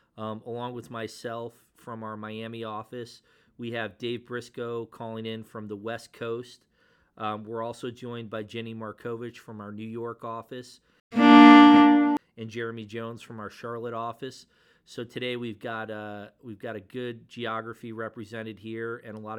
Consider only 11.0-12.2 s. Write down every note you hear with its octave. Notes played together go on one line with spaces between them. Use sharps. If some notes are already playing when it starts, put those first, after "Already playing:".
A#3 D4